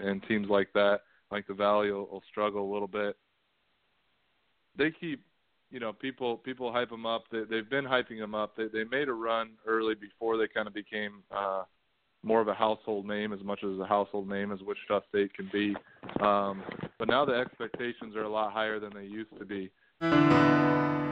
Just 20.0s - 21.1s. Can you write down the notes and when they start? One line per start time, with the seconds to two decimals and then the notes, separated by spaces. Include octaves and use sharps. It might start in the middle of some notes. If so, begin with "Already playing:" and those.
Already playing: E3 E4
20.12 D3 D4
20.30 B2 B3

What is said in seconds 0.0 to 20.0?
and teams like that. Like the Valley will, will struggle a little bit. They keep you know people people hype them up. They, they've been hyping them up. They they made a run early before they kind of became uh, more of a household name, as much as a household name as Wichita State can be. Um, but now the expectations are a lot higher than they used to be.